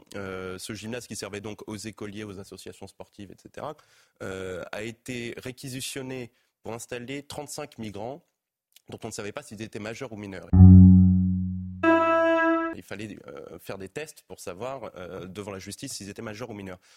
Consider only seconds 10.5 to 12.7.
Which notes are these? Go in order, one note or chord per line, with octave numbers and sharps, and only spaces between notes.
F#2
E4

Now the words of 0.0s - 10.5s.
euh, ce gymnase qui servait donc aux écoliers, aux associations sportives, etc., a été réquisitionné pour installer 35 migrants dont on ne savait pas s'ils étaient majeurs ou mineurs.